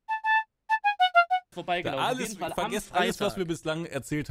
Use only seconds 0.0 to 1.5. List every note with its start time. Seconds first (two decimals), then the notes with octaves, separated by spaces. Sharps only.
0.09 A5
0.24 A5
0.70 A5
0.84 G#5
1.00 F#5
1.15 F5
1.31 F#5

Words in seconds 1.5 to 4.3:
vorbeigelaufen. Auf Alles, vergesst alles, was wir bislang erzählt